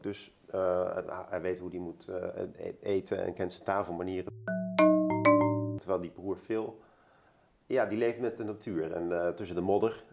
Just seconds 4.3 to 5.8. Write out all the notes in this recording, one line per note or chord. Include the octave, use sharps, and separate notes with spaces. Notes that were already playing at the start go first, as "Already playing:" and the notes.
Already playing: A2
F#3
F#3 D#4 D#5
A2
D4 D5
A2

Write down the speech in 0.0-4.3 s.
Dus eh, hij- weet hoe hij moet eh, e- eten en kent zijn tafelmanieren.